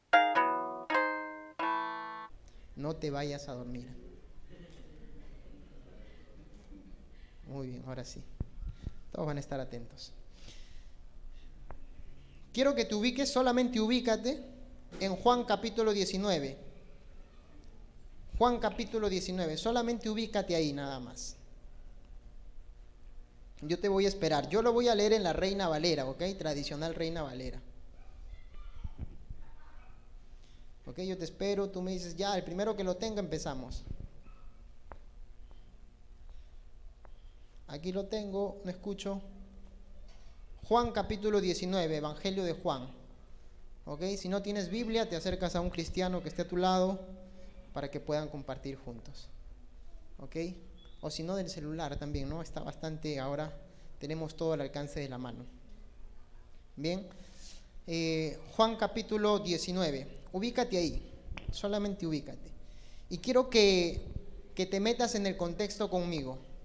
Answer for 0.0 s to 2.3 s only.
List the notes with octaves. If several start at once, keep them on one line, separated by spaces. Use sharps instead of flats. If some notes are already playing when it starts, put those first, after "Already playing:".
D#4 G#4 A#4 F5
E3 F#3 B3
D#4 G#4 C5
E3 A3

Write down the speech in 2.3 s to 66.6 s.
No te vayas a dormir. Muy bien, ahora sí. Todos van a estar atentos. Quiero que te ubiques, solamente ubícate en Juan capítulo 19. Juan capítulo 19, solamente ubícate ahí nada más. Yo te voy a esperar. Yo lo voy a leer en la Reina Valera, ¿ok? Tradicional Reina Valera. Ok, yo te espero, tú me dices, ya, el primero que lo tenga empezamos. Aquí lo tengo, no escucho. Juan capítulo 19, Evangelio de Juan. ¿Ok? Si no tienes Biblia, te acercas a un cristiano que esté a tu lado para que puedan compartir juntos. ¿Ok? O si no, del celular también, ¿no? Está bastante, ahora tenemos todo al alcance de la mano. Bien. Eh, Juan capítulo 19. Ubícate ahí, solamente ubícate. Y quiero que, que te metas en el contexto conmigo.